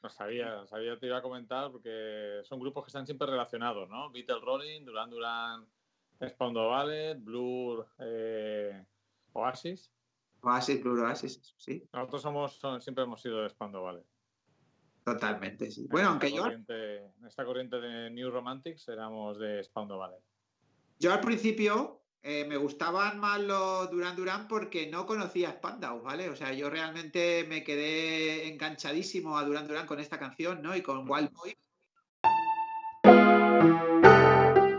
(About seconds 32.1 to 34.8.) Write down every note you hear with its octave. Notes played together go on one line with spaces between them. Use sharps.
A5
G#3 B3 F4
E3
F1 G3 G4 A4 D#6 F#6
G4